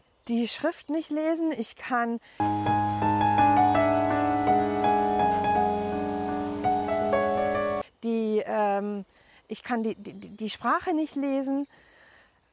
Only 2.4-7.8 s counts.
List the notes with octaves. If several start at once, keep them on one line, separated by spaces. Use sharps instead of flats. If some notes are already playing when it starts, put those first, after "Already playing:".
Already playing: G#2 G#5
G#2 G#5
G#2 A5
G#5
D4 G#5
F#5
D4 E5
D4
G#3 F#5
G#3 G#5
F#2 G#5
G#5
G#3 F#5
D4
D4
G#3 F#5
E5
G#3
C#5
D4 D5
D5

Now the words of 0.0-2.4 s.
die Schrift nicht lesen, ich kann